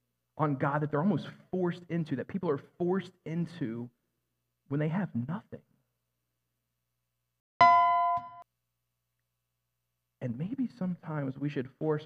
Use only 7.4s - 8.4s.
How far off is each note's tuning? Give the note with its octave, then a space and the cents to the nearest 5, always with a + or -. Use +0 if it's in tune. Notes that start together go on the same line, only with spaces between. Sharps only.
F5 +0 B5 +35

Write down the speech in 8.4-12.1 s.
And maybe sometimes we should force